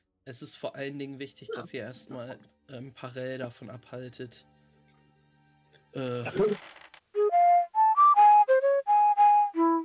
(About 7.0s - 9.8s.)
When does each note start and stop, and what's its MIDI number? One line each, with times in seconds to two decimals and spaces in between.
7.15 7.28 68
7.31 7.58 77
7.75 7.95 81
7.96 8.13 86
8.16 8.42 80
8.48 8.59 72
8.62 8.79 73
8.87 9.12 80
9.17 9.42 80
9.55 9.77 64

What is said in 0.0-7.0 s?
es ist vor allen Dingen wichtig, dass ihr erstmal ähm, Parell davon abhaltet, äh,